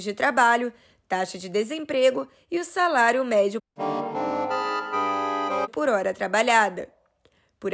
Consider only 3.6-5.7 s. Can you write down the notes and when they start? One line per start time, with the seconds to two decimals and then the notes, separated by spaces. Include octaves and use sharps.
3.78 D3 D#3 G3 A#3
4.14 G#2 C4 D4
4.50 G#4 A5 B5 F6
4.93 G2 G#4 G5 B5
5.49 G3 C#4 G#4 C5 G5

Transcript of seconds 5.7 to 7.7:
por hora trabalhada. Por